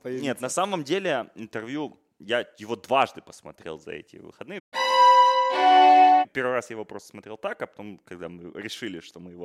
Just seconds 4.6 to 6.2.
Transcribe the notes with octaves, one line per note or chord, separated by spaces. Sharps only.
C5 B5 B6
D4 F#4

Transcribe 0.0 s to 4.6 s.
появиться. Нет, на самом деле интервью я его дважды посмотрел за эти выходные.